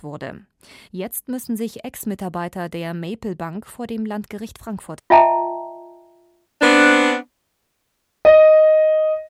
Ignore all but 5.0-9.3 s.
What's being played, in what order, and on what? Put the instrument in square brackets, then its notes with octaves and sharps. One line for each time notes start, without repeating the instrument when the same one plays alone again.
[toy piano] F4 D#5 E5 G5 A5 A#5
[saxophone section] B3 C4 D4
[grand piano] D#5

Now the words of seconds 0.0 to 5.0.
wurde. Jetzt müssen sich Ex-Mitarbeiter der Maple Bank vor dem Landgericht Frankfurt